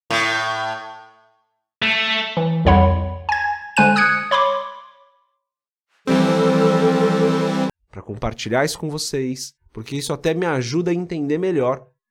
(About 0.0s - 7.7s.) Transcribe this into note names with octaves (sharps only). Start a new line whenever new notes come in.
A2
A3
E3
C2 F2 C#5 F#5 B5
G#5 G#6
D3 G#3 C5 G#5 F#6 D#7
D#6 F#6 G#6 C#7
C#5 B5 C6 D6
E3 F3 G3 C4 A4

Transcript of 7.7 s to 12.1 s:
para compartilhar isso com vocês, porque isso até me ajuda a entender melhor